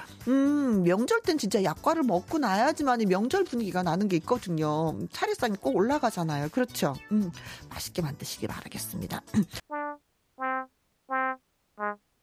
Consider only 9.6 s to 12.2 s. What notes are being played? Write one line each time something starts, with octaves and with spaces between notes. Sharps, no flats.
D4
C4
C4
G#3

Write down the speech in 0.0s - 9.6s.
음, 명절 땐 진짜 약과를 먹고 나야지만 이 명절 분위기가 나는 게 있거든요. 차례상이 꼭 올라가잖아요. 그렇죠? 음, 맛있게 만드시기 바라겠습니다.